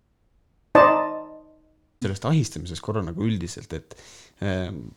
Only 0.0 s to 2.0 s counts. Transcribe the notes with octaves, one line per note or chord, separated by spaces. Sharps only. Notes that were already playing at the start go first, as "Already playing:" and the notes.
D#4 C5 D5 D#5 A5